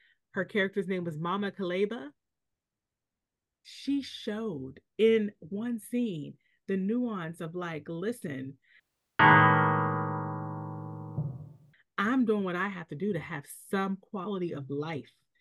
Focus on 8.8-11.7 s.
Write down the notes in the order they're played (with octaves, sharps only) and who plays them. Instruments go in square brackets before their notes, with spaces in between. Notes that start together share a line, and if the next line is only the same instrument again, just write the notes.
[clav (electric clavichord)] A2 D#3 G#3 A#3 B3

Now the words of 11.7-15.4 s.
I'm doing what I have to do to have some quality of life.